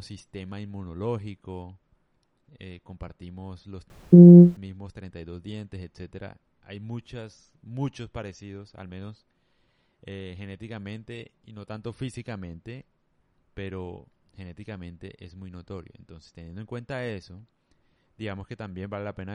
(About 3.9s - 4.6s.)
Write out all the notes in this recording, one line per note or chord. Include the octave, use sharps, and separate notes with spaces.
F3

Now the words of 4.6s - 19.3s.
mismos 32 dientes, etcétera. Hay muchas, muchos parecidos, al menos eh, genéticamente y no tanto físicamente, pero genéticamente es muy notorio. Entonces, teniendo en cuenta eso, digamos que también vale la pena